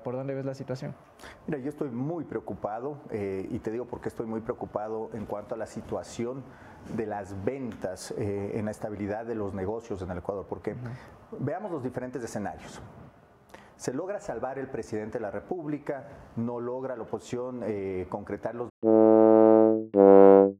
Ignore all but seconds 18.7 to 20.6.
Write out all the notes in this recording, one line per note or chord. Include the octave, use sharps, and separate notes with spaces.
A2
G2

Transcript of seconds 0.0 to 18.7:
¿Por dónde ves la situación? Mira, yo estoy muy preocupado eh, y te digo por qué estoy muy preocupado en cuanto a la situación de las ventas eh, en la estabilidad de los negocios en el Ecuador, porque veamos los diferentes escenarios. Se logra salvar el presidente de la República, no logra la oposición eh, concretar los